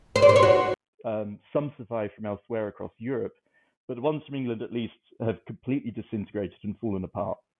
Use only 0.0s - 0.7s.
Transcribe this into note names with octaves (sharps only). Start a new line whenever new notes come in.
C5
D5
C5
C#5
F#4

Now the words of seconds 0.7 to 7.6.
um, some survive from elsewhere across Europe, but the ones from England at least have completely disintegrated and fallen apart.